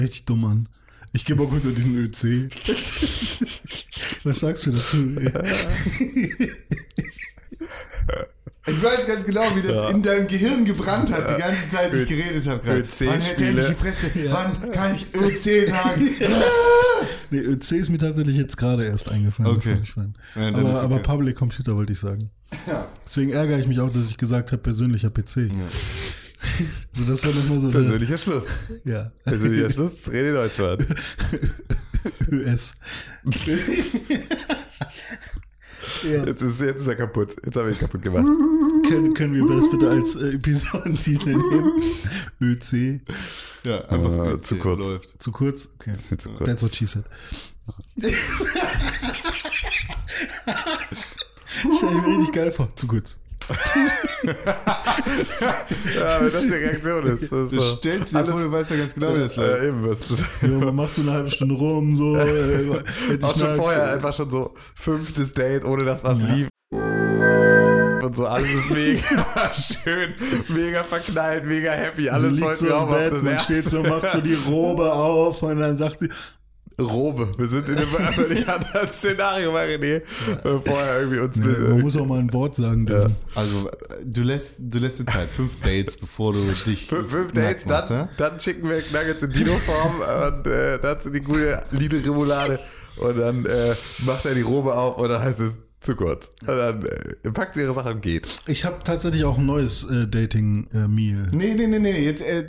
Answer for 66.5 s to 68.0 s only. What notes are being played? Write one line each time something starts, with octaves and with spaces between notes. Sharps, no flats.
A1 G4
B4 D#5 G6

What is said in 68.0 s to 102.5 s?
und so. Alles ist mega schön, mega verknallt, mega happy. Sie Alles liegt voll so im. Bett, man steht so, macht so die Robe auf und dann sagt sie, Robe. Wir sind in einem völlig anderen Szenario bei René. Äh, Vorher irgendwie uns. nee, man muss auch mal ein Wort sagen. Dann. Also, äh, du lässt, du lässt dir Zeit. Fünf Dates, bevor du dich. Fünf, fünf Dates, machst, dann, ja? dann schicken wir Nuggets in Dino-Form und äh, dazu die gute Lidl-Remoulade und dann äh, macht er die Robe auf und dann heißt es zu kurz. Dann äh, packt sie ihre Sache und geht. Ich habe tatsächlich auch ein neues äh, Dating-Meal. Nee, nee, nee, nee. Jetzt äh,